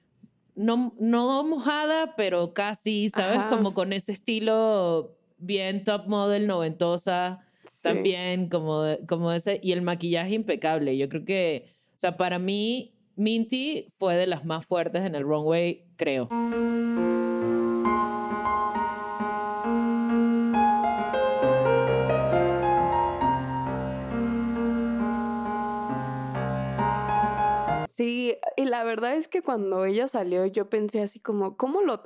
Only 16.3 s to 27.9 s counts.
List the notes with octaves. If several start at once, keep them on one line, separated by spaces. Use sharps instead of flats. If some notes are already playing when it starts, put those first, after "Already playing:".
Already playing: A#3 A#5
A#3
F3
A#2
G#3 C6
G#3
C6
G#3 A#5
G#3
A#3
A#3
G#3 G#5
F5
G#3
C5
C3 C5
A#4
C2 A#4
D#5
F3 F5
G#5
F2
A#5
C3 A#5
C2
A#3
A#3
G#3
G#3
C3
C2
G#3 A#5
G#5
G#3
G#5
D#3 F5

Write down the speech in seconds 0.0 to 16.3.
no, no mojada, pero casi, ¿sabes? Ajá. Como con ese estilo bien top model, noventosa, Sí. también como, como ese, y el maquillaje impecable. Yo creo que, o sea, para mí, Minty fue de las más fuertes en el runway, creo.